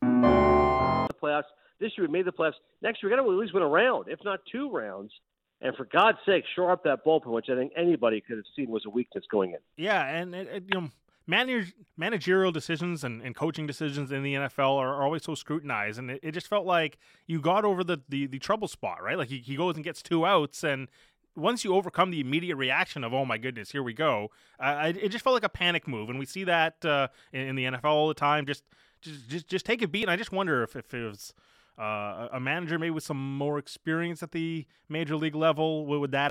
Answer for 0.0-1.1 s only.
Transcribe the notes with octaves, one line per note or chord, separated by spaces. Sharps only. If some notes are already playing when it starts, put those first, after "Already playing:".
B2
D2 C3 F#4 D5 C6
F1